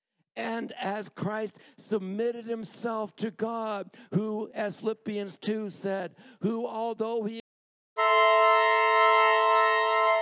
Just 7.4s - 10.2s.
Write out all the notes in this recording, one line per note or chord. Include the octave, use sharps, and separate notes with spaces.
A4 E5 A#5 C6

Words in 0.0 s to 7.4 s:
and as Christ submitted himself to God, who, as Philippians 2 said, who, although he